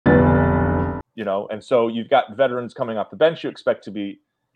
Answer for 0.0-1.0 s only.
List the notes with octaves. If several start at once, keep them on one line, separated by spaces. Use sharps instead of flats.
F1 B1 D3 B3 B4 A6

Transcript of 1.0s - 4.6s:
you know. And so you've got veterans coming off the bench you expect to be